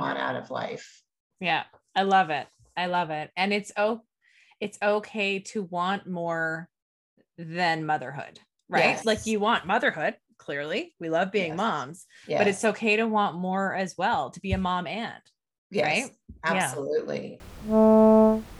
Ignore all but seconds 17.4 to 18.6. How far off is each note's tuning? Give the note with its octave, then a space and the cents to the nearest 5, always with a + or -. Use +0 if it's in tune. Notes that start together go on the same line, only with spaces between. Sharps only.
A3 -10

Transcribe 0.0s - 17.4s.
want out of life. Yeah, I love it. I love it. And it's oh it's okay to want more than motherhood, right? Yes. Like you want motherhood, clearly. We love being yes. moms, yes. but it's okay to want more as well, to be a mom and yes, right? Absolutely.